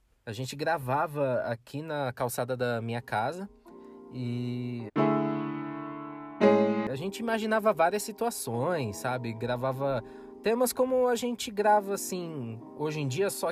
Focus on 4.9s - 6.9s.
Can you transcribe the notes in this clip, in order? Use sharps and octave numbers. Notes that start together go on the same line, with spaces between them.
D3 A3 E4 G#4
A2 G#3 C#4 G#4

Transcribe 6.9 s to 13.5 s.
a gente imaginava várias situações, sabe? Gravava temas como a gente grava assim hoje em dia, só